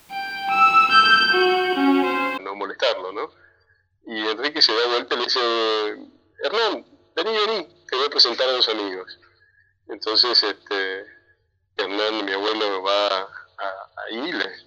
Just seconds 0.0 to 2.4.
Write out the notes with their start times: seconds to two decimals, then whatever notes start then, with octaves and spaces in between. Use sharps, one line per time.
0.11 G5
0.50 E6
0.91 G6
1.31 F#4
1.74 C#4
2.04 C5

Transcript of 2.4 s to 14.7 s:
no molestarlo, ¿no? Y Enrique se da vuelta y le dice, Hernán, vení, vení, te voy a presentar a los amigos. Entonces, este, Hernán, mi abuelo, va ahí, le,